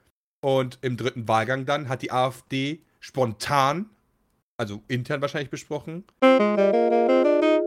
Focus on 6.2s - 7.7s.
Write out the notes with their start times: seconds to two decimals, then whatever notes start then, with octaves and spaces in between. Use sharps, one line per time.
6.22 C4 F4
6.39 G#3 G#4
6.56 G3 D#5
6.73 A#3 F4
6.90 A#3 G#4
7.08 C4 F4
7.24 D4 F4
7.42 D#4 G#4